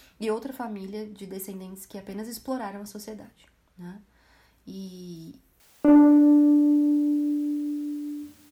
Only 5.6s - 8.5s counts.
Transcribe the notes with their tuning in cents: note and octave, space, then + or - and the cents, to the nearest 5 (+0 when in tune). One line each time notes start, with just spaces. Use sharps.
D4 +0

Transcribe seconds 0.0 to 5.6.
e outra família de descendentes que apenas exploraram a sociedade. Né? E